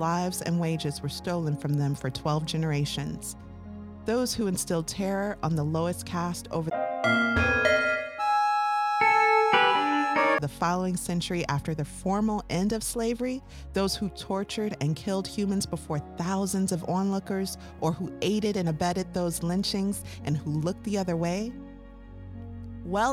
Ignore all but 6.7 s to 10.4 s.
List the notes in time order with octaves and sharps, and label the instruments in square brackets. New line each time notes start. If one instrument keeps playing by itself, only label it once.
[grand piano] C4 D#5 F5
[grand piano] A#2 [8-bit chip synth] E5 [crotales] D6 F6 C7
[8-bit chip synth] F2 [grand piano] B3 C4 A4 [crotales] G#6 D#7
[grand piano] D5 B6 [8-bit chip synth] D#5 [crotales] C7
[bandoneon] G#5 E6
[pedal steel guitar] A4
G4 B4
D4
[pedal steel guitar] D#4 A#4 [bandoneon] C#5 D5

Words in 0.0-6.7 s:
lives and wages were stolen from them for 12 generations those who instilled terror on the lowest caste over